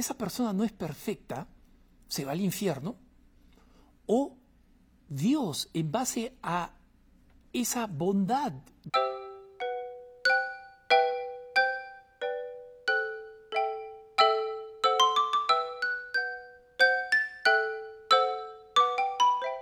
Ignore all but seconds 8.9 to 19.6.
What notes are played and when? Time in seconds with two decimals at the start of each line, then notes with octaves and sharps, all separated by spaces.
8.94 G4 C5 E5 G5 E6
9.60 B4 F#5
10.25 C5 G5 F#6
10.90 B4 E5 G5
11.56 C5 G5 G6
12.22 B4 D5 G5
12.88 A4 C5 G5 F#6
13.52 A4 E5 G5
14.18 A4 E5 G5 E6
14.84 A4 C5 F#5 E6
15.00 C6
15.16 D6
15.33 D6
15.49 B4 E5 G5 E6
15.82 F#6
16.14 B4 F#5 G6
16.80 C5 F#5 G6
17.12 A6
17.45 A4 E5 G5 F#6
18.11 A4 C5 F#5 E6
18.76 B4 F#5 D6
18.98 G5
19.20 B5
19.42 C5 E5 G5